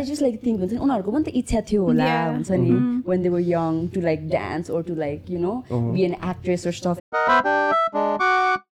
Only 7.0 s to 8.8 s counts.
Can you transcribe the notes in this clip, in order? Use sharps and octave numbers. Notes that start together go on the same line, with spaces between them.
A#4 D#5 F#5
B3 B4 C5 E5 B5
D4 G4 G5
E5
G#3 D4
F#4 F#5 C#6 D6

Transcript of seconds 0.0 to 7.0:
जस्ट लाइक थिङ्क हुन्छ। नि उनीहरूको पनि त इच्छा थियो होला. हुन्छ नि। When they were young to like dance or to like you know. Be an actress or stuff